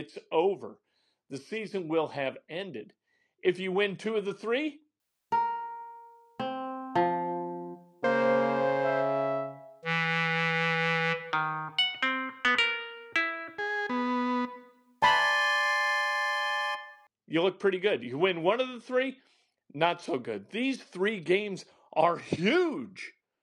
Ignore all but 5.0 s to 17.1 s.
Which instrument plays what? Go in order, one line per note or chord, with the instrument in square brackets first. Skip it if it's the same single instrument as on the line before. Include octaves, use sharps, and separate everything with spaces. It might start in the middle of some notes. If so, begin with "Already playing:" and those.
[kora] A#4
C4
F3
[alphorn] C#3 [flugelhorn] A#3 [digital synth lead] C5
[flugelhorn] E5
[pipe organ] E3
[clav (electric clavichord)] D#3
F#5
C4
B3
A#4
E4
[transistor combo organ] G#4
B3
[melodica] D5 G#5 C6 [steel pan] A5 B5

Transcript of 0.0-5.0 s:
It's over the season will have ended. If you win two of the three,